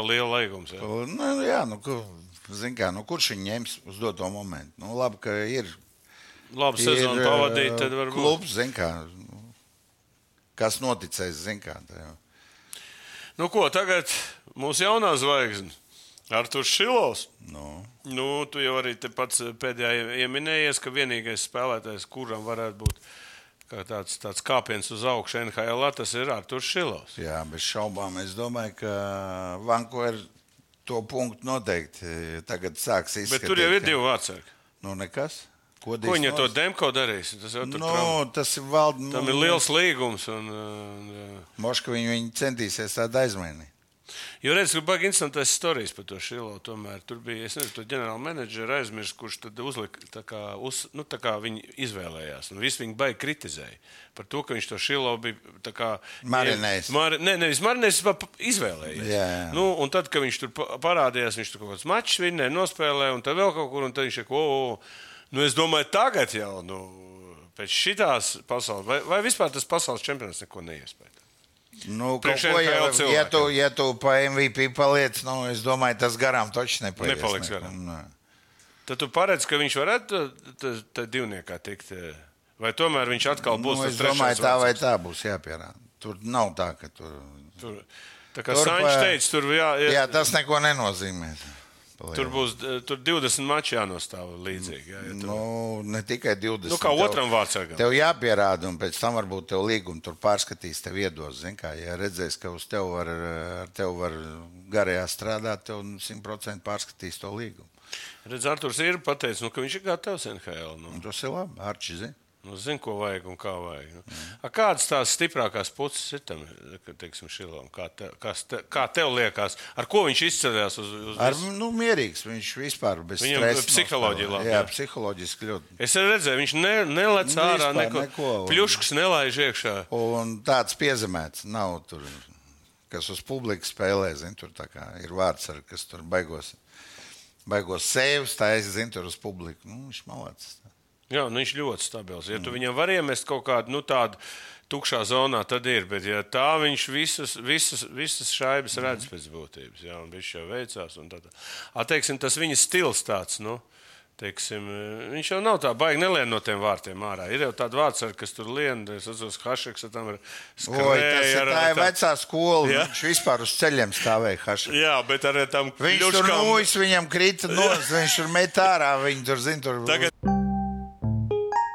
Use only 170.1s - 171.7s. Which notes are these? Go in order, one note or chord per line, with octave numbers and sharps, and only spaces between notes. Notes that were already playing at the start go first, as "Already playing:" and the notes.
C2 G3 G5
C#2 A2
G#4
G#5 A#5